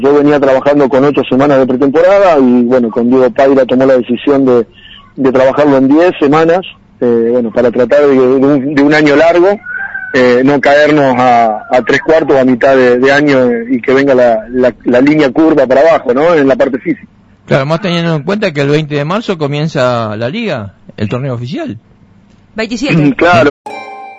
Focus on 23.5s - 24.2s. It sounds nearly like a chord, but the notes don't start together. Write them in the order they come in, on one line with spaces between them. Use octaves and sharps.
G#5 G5 C5